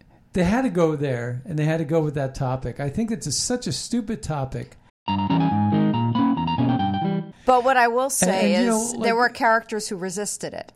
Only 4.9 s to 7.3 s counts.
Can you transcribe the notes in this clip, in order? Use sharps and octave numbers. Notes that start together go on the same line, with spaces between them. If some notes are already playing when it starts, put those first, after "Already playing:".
G2 A#5
A#5
E3 G3 C#4 A#5
G#5
G#2
D#3 G#3 D#4
A#2 A#5
A#3 C#4 B5
E2 A#5
A#5
B2 A#3 C#4 G#5
G5
G2 G5
G5
E3 G3